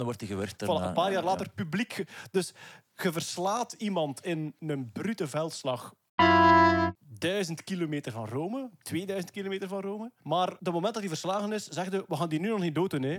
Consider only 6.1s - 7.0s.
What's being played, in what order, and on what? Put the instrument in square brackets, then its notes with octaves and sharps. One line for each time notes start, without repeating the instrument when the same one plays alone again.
[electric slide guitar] F#2 F4 [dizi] E4 [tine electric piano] B5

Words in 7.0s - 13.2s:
duizend kilometer van Rome, 2000 kilometer van Rome. Maar de moment dat hij verslagen is, zegde we gaan die nu nog niet dood doen. Hè.